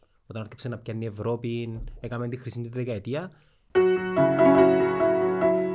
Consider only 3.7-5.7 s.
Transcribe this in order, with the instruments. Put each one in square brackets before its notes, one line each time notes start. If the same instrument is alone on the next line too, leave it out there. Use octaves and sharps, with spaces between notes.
[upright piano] F#3 F#4
F#3
C#3 E4
F#3 E4
C#4
E4
F#3 F#4
F#3
F#3 E4
F#3
F#3 E4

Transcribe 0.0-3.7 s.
όταν άρχισε να πιάνει η Ευρώπη, έκαμε τη χρυσή του δεκαετία.